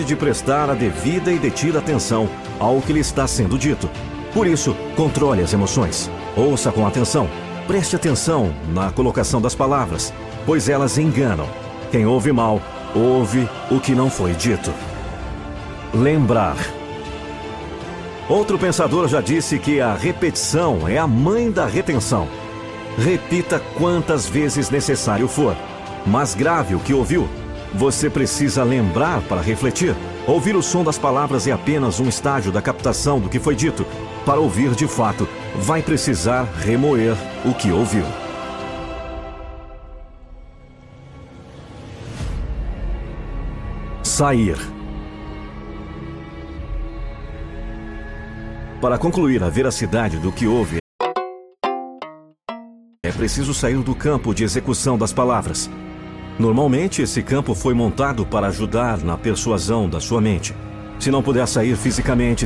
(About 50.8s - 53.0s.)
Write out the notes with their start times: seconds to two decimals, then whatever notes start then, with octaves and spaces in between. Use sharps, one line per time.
51.00 E3 F#4 B4
51.16 F#4 C5
51.64 C4 F4 G4
52.02 D#3
52.49 A#3 E5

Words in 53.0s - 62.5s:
é preciso sair do campo de execução das palavras. Normalmente, esse campo foi montado para ajudar na persuasão da sua mente. Se não puder sair fisicamente